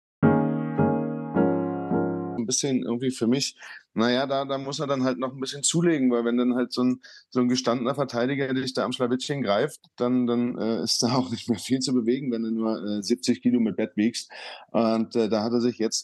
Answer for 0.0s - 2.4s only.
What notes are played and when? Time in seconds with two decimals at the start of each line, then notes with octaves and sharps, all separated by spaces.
0.23 D#3 A#3 C#4 G#4
0.78 D#3 A#3 C#4 G#4
1.34 G#2 F3 C#4 A#4
1.90 G#2 F3 C#4 A#4